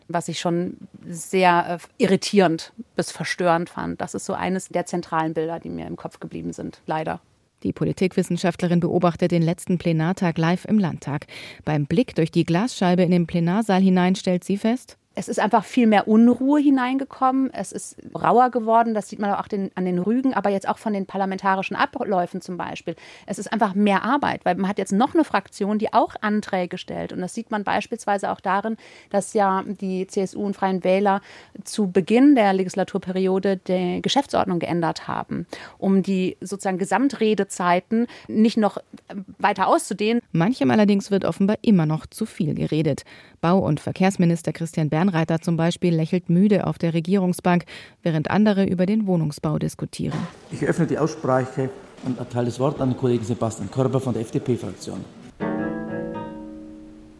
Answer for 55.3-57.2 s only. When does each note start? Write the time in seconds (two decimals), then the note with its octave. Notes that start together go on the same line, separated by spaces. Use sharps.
55.40 D#3 F#3 A3 G4
55.58 E3 E4
55.87 E3 F#3
56.14 D#4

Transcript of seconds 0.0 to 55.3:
Was ich schon sehr äh, irritierend bis verstörend fand. Das ist so eines der zentralen Bilder, die mir im Kopf geblieben sind, leider. Die Politikwissenschaftlerin beobachtet den letzten Plenartag live im Landtag. Beim Blick durch die Glasscheibe in den Plenarsaal hinein stellt sie fest, es ist einfach viel mehr Unruhe hineingekommen. Es ist rauer geworden. Das sieht man auch den, an den Rügen, aber jetzt auch von den parlamentarischen Abläufen zum Beispiel. Es ist einfach mehr Arbeit, weil man hat jetzt noch eine Fraktion, die auch Anträge stellt. Und das sieht man beispielsweise auch darin, dass ja die CSU und Freien Wähler zu Beginn der Legislaturperiode die Geschäftsordnung geändert haben, um die sozusagen Gesamtredezeiten nicht noch weiter auszudehnen. Manchem allerdings wird offenbar immer noch zu viel geredet. Bau- und Verkehrsminister Christian Bernreiter zum Beispiel lächelt müde auf der Regierungsbank, während andere über den Wohnungsbau diskutieren. Ich öffne die Aussprache und erteile das Wort an den Kollegen Sebastian Körber von der FDP-Fraktion.